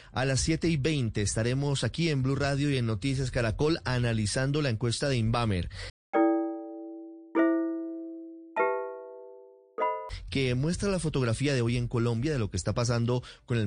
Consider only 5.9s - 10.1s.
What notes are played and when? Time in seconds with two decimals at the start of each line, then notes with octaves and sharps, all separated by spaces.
6.13 E4 A4 D5 G5
7.35 E4 G#4 C5 E5
8.56 G4 B4 E5 A5
9.78 A4 C5 D#5 F#5 B5